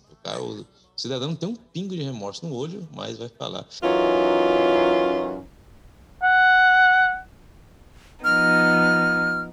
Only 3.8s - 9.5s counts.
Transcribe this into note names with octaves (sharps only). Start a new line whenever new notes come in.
F#2 E3 C#4 D#4 F4
F#5
F3 B3 D#4 F6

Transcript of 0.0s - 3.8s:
O, cara, o cidadão tem um pingo de remorso no olho, mas vai falar.